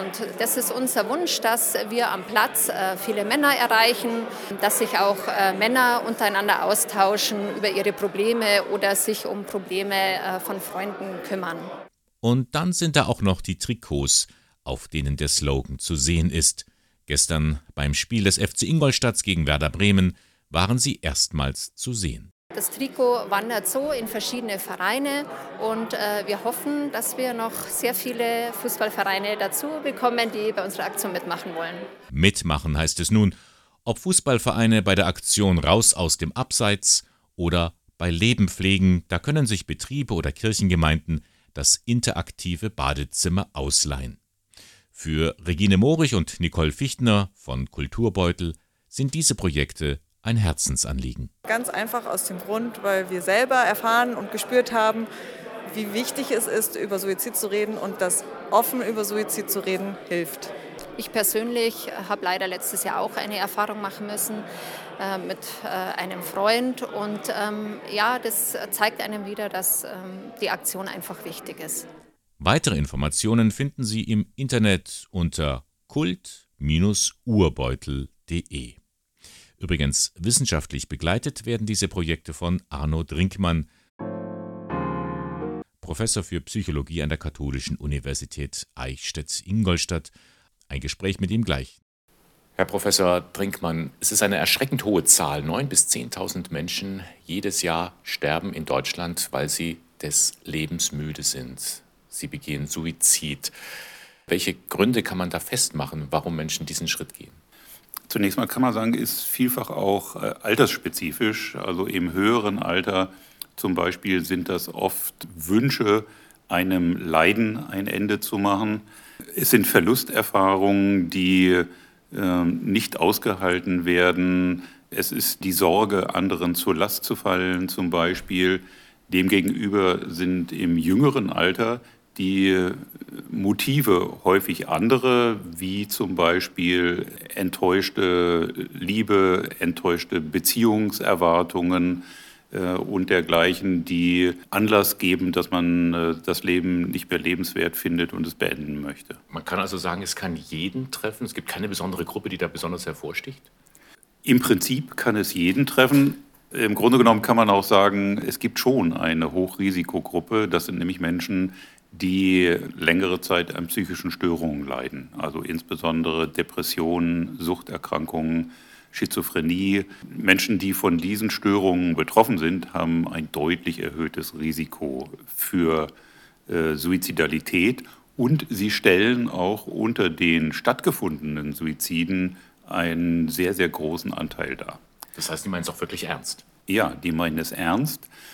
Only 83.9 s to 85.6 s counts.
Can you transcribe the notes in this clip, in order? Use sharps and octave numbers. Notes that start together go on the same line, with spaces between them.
G#2 F3 A3 C4 C#5
D#2 C#3 F3 G#3 C4
D#3 F#3 A#3